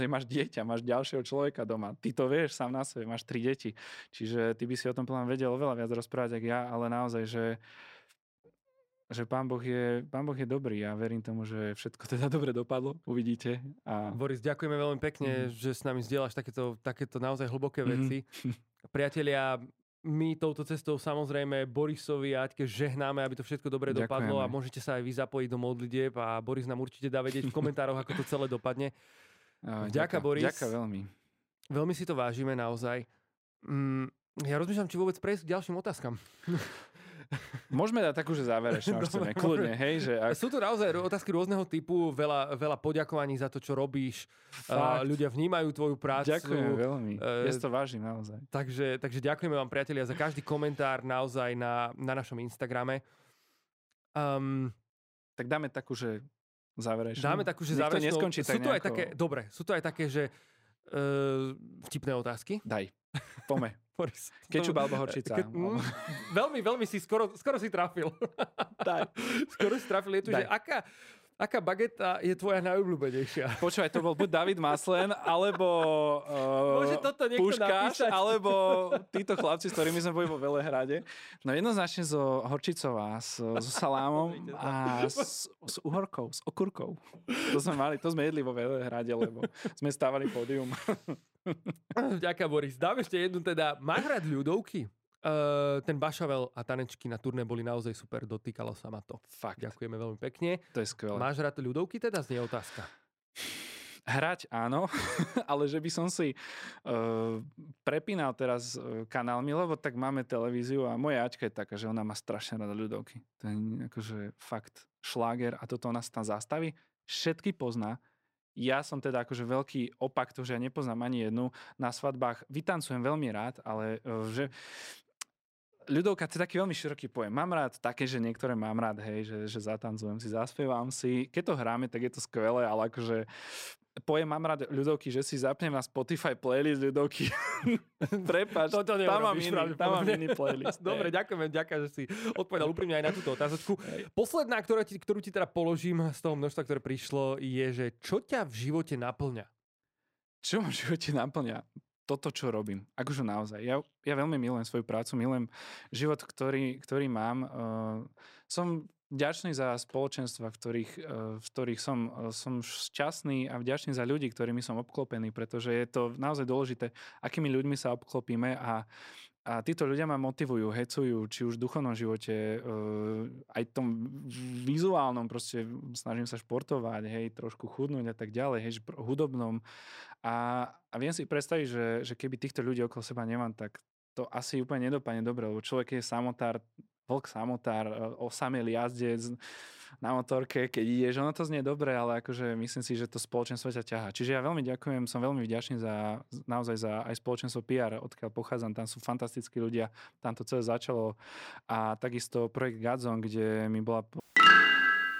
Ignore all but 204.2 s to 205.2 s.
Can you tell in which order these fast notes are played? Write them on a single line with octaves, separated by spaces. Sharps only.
B6 E6 F7 G#6 G6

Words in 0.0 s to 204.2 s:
Hej, máš dieťa, máš ďalšieho človeka doma, ty to vieš sám na sebe, máš tri deti. Čiže ty by si o tom plán vedel oveľa viac rozprávať, ako ja, ale naozaj, že že pán boh, je, pán boh je dobrý a ja verím tomu, že všetko teda dobre dopadlo, uvidíte. A... Boris, ďakujeme veľmi pekne, mm. že s nami zdieľaš takéto, takéto naozaj hlboké mm. veci. Priatelia, my touto cestou samozrejme Borisovi a Aťke žehnáme, aby to všetko dobre Ďakujeme. dopadlo a môžete sa aj vy zapojiť do modlitieb a Boris nám určite dá vedieť v komentároch, ako to celé dopadne. Ďakujem, Boris. Ďakujem veľmi. Veľmi si to vážime naozaj. Mm, ja rozmýšľam, či vôbec prejsť k ďalším otázkam. Môžeme dať takú, že záverečnú, až chceme, kľudne, hej. Že ak... Sú tu naozaj otázky rôzneho typu, veľa, veľa poďakovaní za to, čo robíš. Uh, ľudia vnímajú tvoju prácu. Ďakujem veľmi, uh, ja to vážim naozaj. Takže, takže ďakujeme vám, priatelia, za každý komentár naozaj na, na našom Instagrame. Um, tak dáme takú, že záverečnú. Dáme takú, že záverečnú. Sú tu aj také, dobre, sú to aj také, že Uh, vtipné otázky? Daj. Pome. Boris. Kečup alebo horčica. Ke, mm, veľmi, veľmi si skoro, skoro si trafil. Daj. skoro si trafil. Je tu, Daj. že aká, aká bageta je tvoja najobľúbenejšia? Počúvaj, to bol buď David Maslen, alebo uh, Môže toto Puškáš, napísať. alebo títo chlapci, s ktorými sme boli vo Velehrade. No jednoznačne so horčicou a so, so salámom a s, s uhorkou, s okurkou. To sme mali, to sme jedli vo Velehrade, lebo sme stávali pódium. Ďakujem, Boris. Dám ešte jednu teda. Máš rád ľudovky? Uh, ten Bašavel a tanečky na turné boli naozaj super, dotýkalo sa ma to. Fakt. Ďakujeme veľmi pekne. To je skvelé. Máš rád ľudovky teda? Znie otázka. Hrať áno, ale že by som si uh, prepínal teraz uh, kanálmi, lebo tak máme televíziu a moja Aťka je taká, že ona má strašne rada ľudovky. To je akože fakt šláger a toto sa tam zastaví. Všetky pozná. Ja som teda akože veľký opak, to, že ja nepoznám ani jednu. Na svadbách vytancujem veľmi rád, ale že ľudovka to je taký veľmi široký pojem. Mám rád také, že niektoré mám rád, hej, že, že zatancujem si, zaspievam si. Keď to hráme, tak je to skvelé, ale akože pojem mám rád ľudovky, že si zapnem na Spotify playlist ľudovky. Prepač, to, to tam mám, iný, tam mám iný playlist. Dobre, ďakujeme, ďakujem, že si odpovedal úprimne aj na túto otázočku. Posledná, ktorá ti, ktorú ti teda položím z toho množstva, ktoré prišlo, je, že čo ťa v živote naplňa? Čo ma v živote naplňa? Toto, čo robím. Akože naozaj. Ja, ja veľmi milujem svoju prácu, milujem život, ktorý, ktorý mám. Uh, som vďačný za spoločenstva, v ktorých, uh, v ktorých som, uh, som šťastný a vďačný za ľudí, ktorými som obklopený, pretože je to naozaj dôležité, akými ľuďmi sa obklopíme a, a títo ľudia ma motivujú, hecujú, či už v duchovnom živote, uh, aj tom vizuálnom, proste snažím sa športovať, hej, trošku chudnúť a tak ďalej, hej, hudobnom. A, a viem si predstaviť, že, že keby týchto ľudí okolo seba nemám, tak to asi úplne nedopadne dobre, lebo človek je samotár, vlk samotár, osamelý jazdec na motorke, keď ideš, ono to znie dobre, ale akože myslím si, že to spoločenstvo ťa ťaha. Čiže ja veľmi ďakujem, som veľmi vďačný za, naozaj za aj spoločenstvo PR, odkiaľ pochádzam, tam sú fantastickí ľudia, tam to celé začalo a takisto projekt Gadzon, kde mi bola